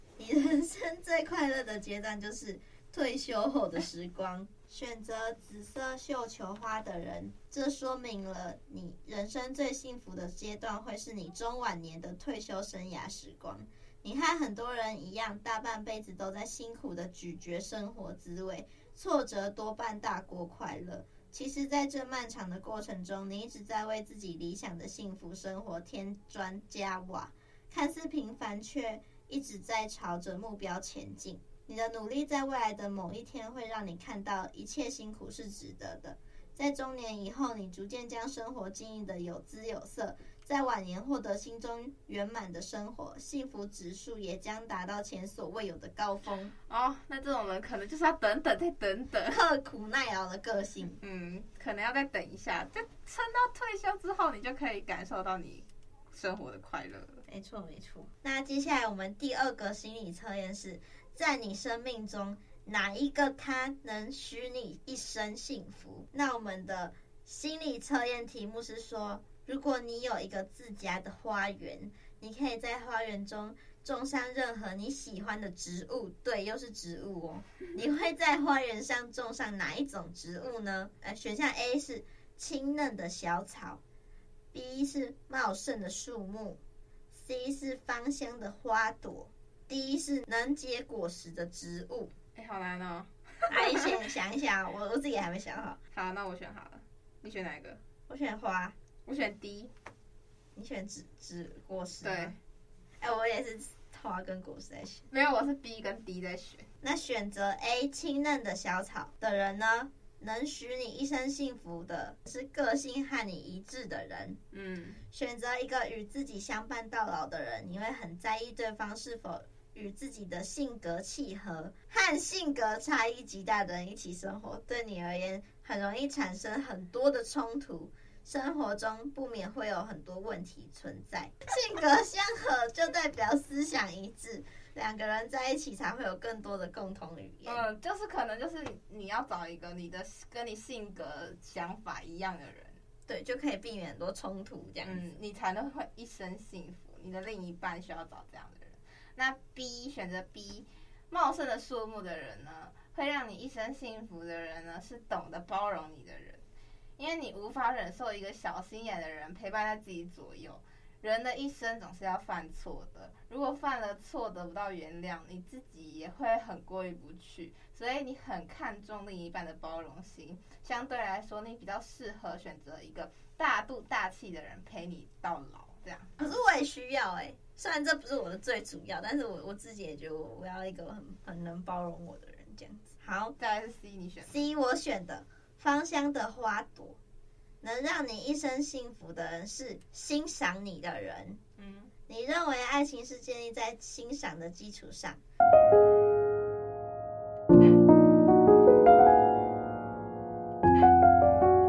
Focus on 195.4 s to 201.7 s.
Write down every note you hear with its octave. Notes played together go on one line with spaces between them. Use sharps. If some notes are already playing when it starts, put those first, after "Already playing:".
Already playing: F5 F#5
D#5
G#4
A#2 F3 D4
D#4
F#4
G#4
B4
F5
F#5
G#5
F2 F3 G#5
F#5
F5
D5
F#4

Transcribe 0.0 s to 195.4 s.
你人生最快乐的阶段就是退休后的时光。选择紫色绣球花的人，这说明了你人生最幸福的阶段会是你中晚年的退休生涯时光。你和很多人一样，大半辈子都在辛苦的咀嚼生活滋味，挫折多半大过快乐。其实，在这漫长的过程中，你一直在为自己理想的幸福生活添砖加瓦，看似平凡，却一直在朝着目标前进。你的努力在未来的某一天会让你看到一切辛苦是值得的。在中年以后，你逐渐将生活经营的有滋有色。在晚年获得心中圆满的生活，幸福指数也将达到前所未有的高峰。哦，那这种人可能就是要等等再等等，刻苦耐劳的个性。嗯，可能要再等一下，就撑到退休之后，你就可以感受到你生活的快乐了。没错，没错。那接下来我们第二个心理测验是在你生命中哪一个他能许你一生幸福？那我们的心理测验题目是说。如果你有一个自家的花园，你可以在花园中种上任何你喜欢的植物。对，又是植物哦。你会在花园上种上哪一种植物呢？呃，选项 A 是 青嫩的小草，B 是茂盛的树木，C 是芳香的花朵，D 是能结果实的植物。哎，好难哦。哎，先想一想，我我自己还没想好。好，那我选好了。你选哪一个？我选花。我选 D，你选植植果实。对，哎、欸，我也是花跟果实在选。没有，我是 B 跟 D 在选。那选择 A 清嫩的小草的人呢？能许你一生幸福的是个性和你一致的人。嗯，选择一个与自己相伴到老的人，你会很在意对方是否与自己的性格契合。和性格差异极大的人一起生活，对你而言很容易产生很多的冲突。生活中不免会有很多问题存在，性格相合就代表思想一致，两个人在一起才会有更多的共同语言。嗯，就是可能就是你要找一个你的跟你性格想法一样的人，对，就可以避免很多冲突，这样子，嗯，你才能会一生幸福。你的另一半需要找这样的人。那 B 选择 B，茂盛的树木的人呢，会让你一生幸福的人呢，是懂得包容你的人。因为你无法忍受一个小心眼的人陪伴在自己左右。人的一生总是要犯错的，如果犯了错得不到原谅，你自己也会很过意不去。所以你很看重另一半的包容心，相对来说，你比较适合选择一个大度大气的人陪你到老。这样，可是我也需要哎、欸，虽然这不是我的最主要，但是我我自己也觉得我我要一个很很能包容我的人这样子。好，再来是 C，你选 C，我选的。芳香的花朵，能让你一生幸福的人是欣赏你的人。嗯，你认为爱情是建立在欣赏的基础上。